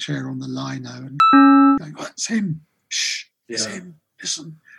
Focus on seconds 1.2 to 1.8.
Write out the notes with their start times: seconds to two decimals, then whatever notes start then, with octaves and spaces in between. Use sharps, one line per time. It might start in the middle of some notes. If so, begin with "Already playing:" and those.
Already playing: E6
1.33 C#4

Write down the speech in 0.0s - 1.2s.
chair on the lino and